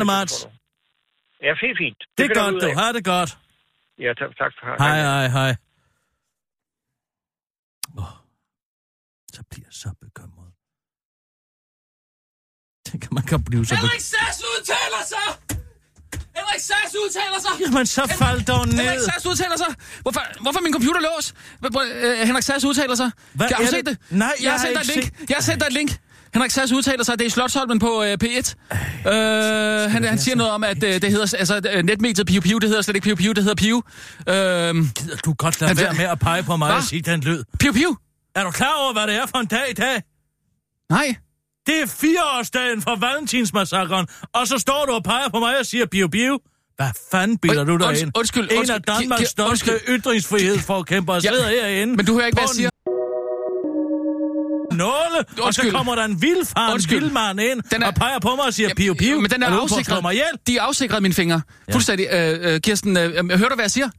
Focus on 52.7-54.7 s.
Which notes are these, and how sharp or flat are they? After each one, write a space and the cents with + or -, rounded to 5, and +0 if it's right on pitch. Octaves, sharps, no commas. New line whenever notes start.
F#4 -5 B4 +0 D#5 +0
D#4 -25 C#5 +35